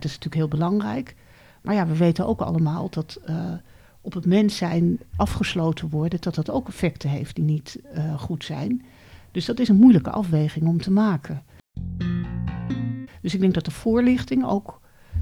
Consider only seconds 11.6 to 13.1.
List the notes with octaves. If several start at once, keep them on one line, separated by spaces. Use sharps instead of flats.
F1
A#2 F3
A#1
A#1
A#2 C4